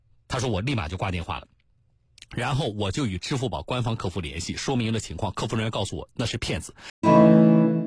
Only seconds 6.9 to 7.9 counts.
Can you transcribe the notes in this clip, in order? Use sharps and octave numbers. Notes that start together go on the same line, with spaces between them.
C#3 E3 A3 D#4 E4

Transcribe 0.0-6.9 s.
他说我立马就挂电话了。然后我就与支付宝官方客服联系，说明了情况。客服人员告诉我那是骗子。